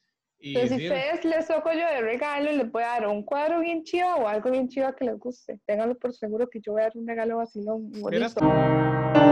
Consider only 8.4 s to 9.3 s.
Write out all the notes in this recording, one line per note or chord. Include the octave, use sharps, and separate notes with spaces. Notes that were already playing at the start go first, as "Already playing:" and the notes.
Already playing: C2 C3 D#3 D#4
D#3 D4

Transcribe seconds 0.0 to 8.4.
Y pero si sí, ustedes les toco yo de regalo, les voy a dar un cuadro bien chido o algo bien chido que les guste. Ténganlo por seguro que yo voy a dar un regalo vacilón bonito.